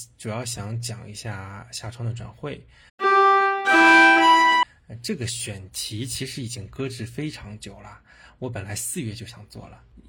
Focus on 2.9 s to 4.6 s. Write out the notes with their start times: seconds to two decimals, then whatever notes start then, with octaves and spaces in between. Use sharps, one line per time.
3.01 G4
3.66 E4 G5
4.20 B5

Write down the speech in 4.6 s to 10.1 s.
呃，这个选题其实已经搁置非常久了。我本来四月就想做了，